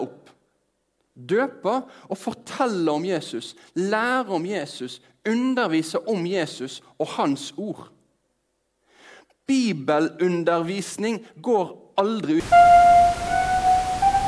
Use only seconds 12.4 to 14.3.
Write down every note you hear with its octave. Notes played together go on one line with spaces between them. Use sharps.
F5
F#5
G5